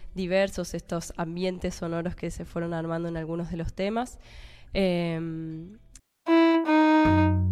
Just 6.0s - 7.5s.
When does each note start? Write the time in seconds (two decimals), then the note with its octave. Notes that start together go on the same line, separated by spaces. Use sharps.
6.28 E4
6.66 D#4
7.05 F#2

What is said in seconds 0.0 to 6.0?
diversos, estos ambientes sonoros que se fueron armando en algunos de los temas. Em,